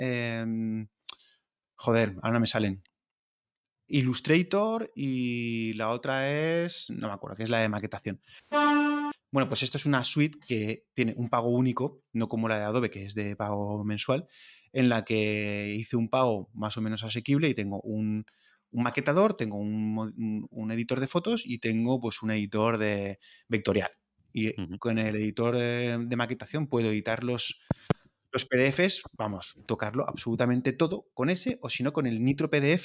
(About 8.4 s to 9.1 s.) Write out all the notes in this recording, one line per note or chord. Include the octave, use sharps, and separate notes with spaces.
D4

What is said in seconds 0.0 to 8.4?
Em, joder, ahora me salen. Illustrator y la otra es, no me acuerdo, que es la de maquetación.